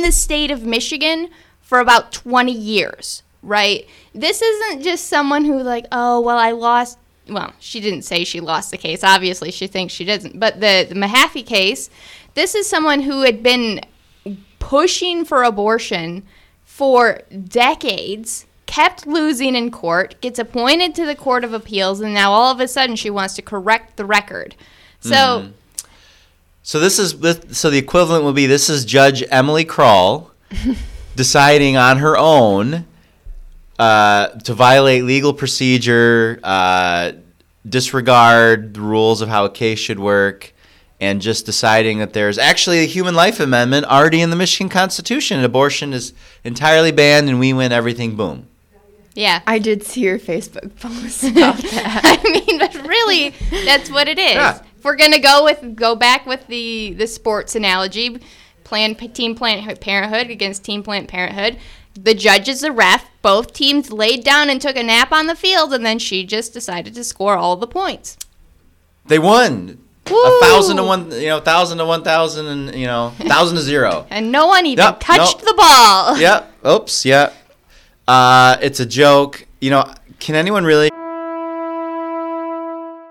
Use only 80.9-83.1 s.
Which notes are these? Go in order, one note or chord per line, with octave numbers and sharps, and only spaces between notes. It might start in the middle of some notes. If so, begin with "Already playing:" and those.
Already playing: E4